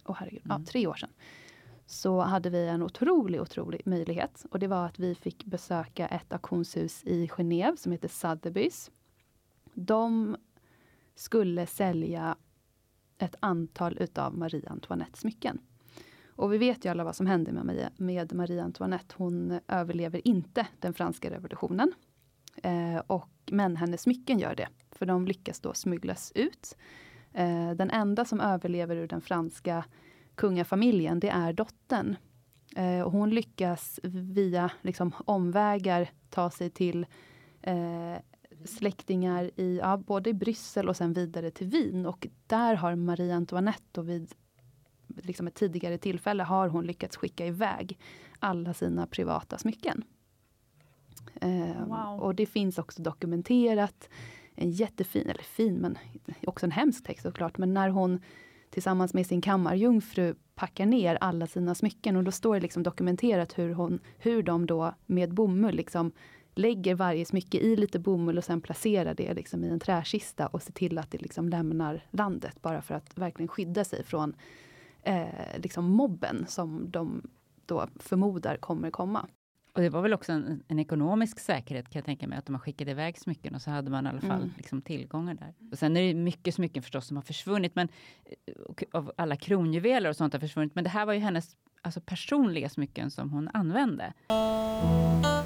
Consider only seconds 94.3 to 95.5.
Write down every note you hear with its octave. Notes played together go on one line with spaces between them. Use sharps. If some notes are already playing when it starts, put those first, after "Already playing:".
Already playing: A3
E2 E3 B3
D4